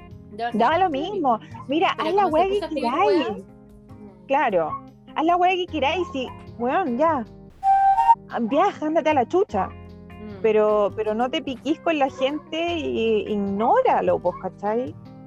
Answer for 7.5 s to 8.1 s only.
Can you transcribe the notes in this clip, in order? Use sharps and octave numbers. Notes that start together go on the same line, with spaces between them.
G5
A#5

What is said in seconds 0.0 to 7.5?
Daba, Daba lo mismo. Mira, Pero haz la weá que queráis. Claro, haz la weá que queráis, y, weón, ya,